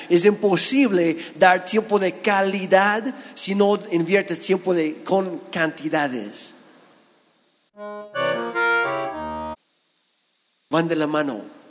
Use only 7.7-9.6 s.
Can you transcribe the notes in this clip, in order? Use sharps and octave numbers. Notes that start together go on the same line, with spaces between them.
G#3
C3 E3 C#5 D5 F#6
F3 A#3
F4 A#4 F5
C#3 E4 G4 C#5
D#2 D#4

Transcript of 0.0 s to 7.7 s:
Es imposible dar tiempo de calidad si no inviertes tiempo con cantidades.